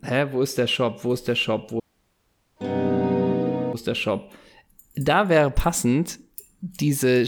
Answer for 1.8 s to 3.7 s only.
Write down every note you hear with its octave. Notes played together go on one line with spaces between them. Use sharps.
G2 C3 F#3 A#3 B3 D#4